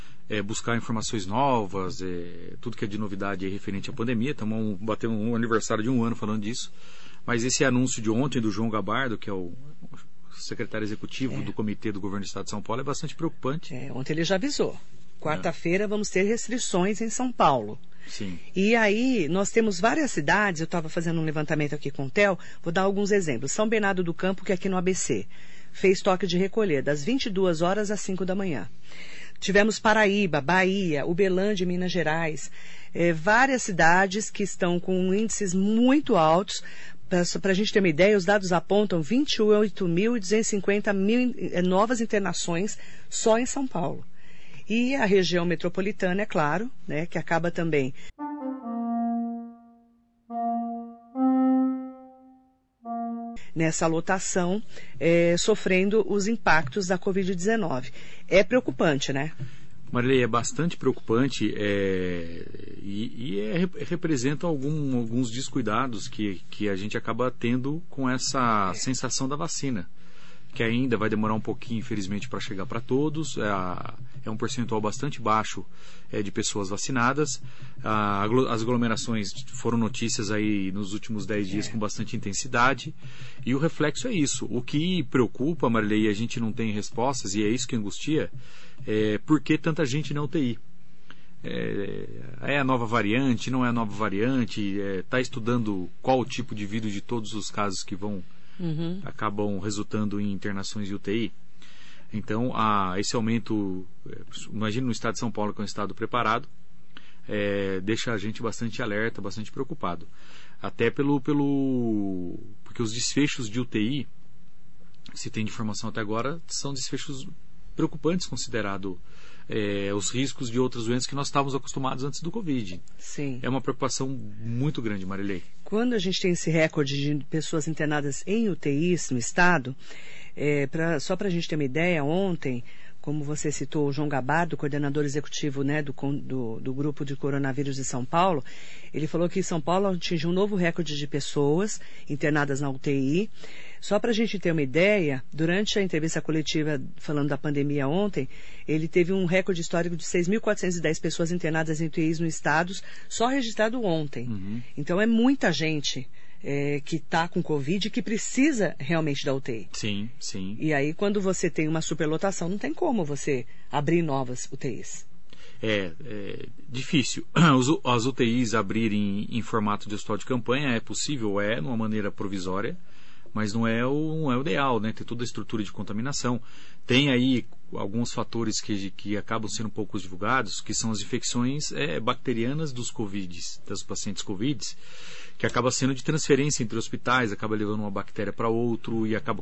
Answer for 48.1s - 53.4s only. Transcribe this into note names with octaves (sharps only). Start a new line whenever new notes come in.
D4
C4
A#3
A#3
C4
A#3